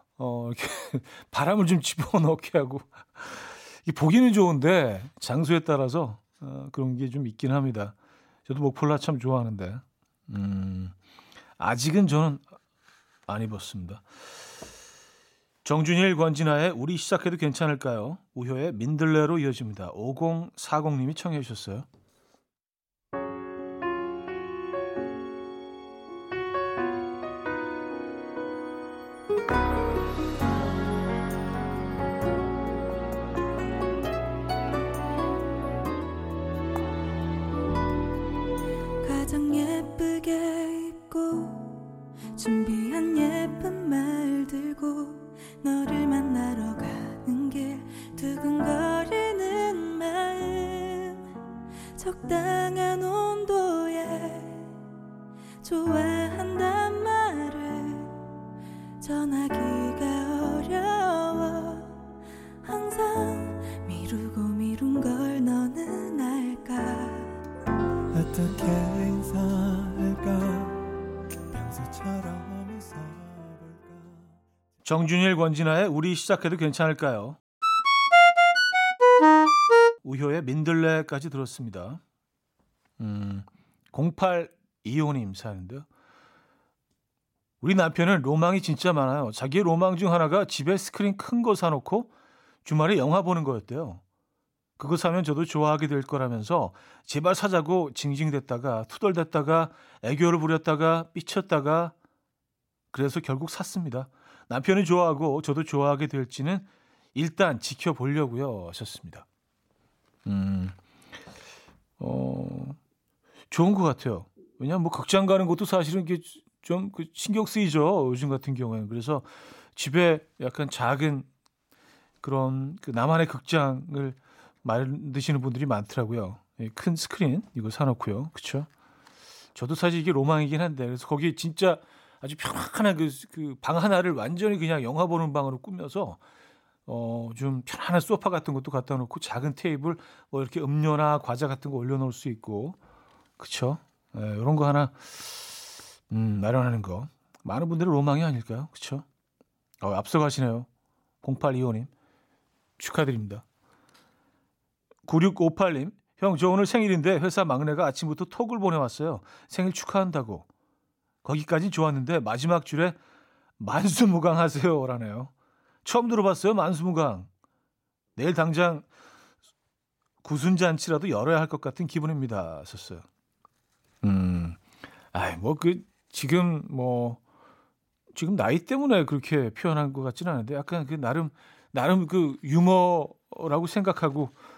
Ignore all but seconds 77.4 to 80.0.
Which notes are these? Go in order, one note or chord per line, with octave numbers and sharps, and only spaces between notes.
E6
C#6
F5
F5
F#6
F#5
B4
D#4
D6
A#4